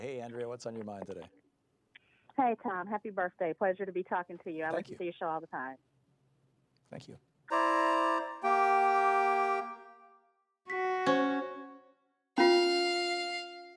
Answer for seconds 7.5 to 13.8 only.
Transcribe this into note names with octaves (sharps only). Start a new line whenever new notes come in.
E4 C5 D5 A#5
A#3 G4 G5
F#4 B6
C#4 C5
C#4 F4 F5